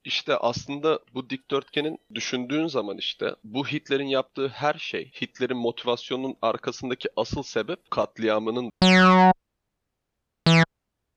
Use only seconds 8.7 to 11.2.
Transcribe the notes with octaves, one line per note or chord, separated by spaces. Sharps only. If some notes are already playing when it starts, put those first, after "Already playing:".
F#3
E3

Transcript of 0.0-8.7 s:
İşte aslında bu dikdörtgenin düşündüğün zaman işte bu Hitler'in yaptığı her şey, Hitler'in motivasyonunun arkasındaki asıl sebep katliamının